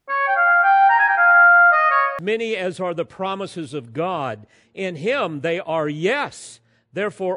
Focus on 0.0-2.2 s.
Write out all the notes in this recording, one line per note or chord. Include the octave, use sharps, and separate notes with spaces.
C#5
G5
F5
G5
A#5
G#5
G5
F5
D#5
C#5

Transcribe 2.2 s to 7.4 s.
many as are the promises of God, in him they are yes. Therefore,